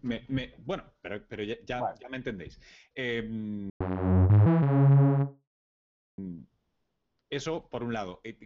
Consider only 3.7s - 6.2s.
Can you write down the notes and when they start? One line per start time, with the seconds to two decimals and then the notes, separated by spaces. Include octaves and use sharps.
3.80 F#2
4.30 G#2
4.46 E3
4.62 C#3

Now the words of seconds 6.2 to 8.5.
eso, por un lado.